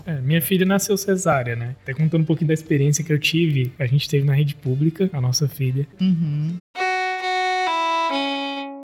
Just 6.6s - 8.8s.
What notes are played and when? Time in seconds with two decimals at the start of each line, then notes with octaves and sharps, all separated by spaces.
6.76 F#4
7.21 F#4
7.67 E4
8.12 C#4